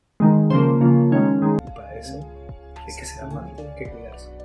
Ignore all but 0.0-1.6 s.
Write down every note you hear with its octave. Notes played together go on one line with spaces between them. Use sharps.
D#3 G#3
C#3 F3 A#3 C5
C#3 F3 A#3
D#3 G#3 C#4
D#3 G#3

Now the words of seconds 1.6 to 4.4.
Y para eso hay que ser amante, hay que cuidarse.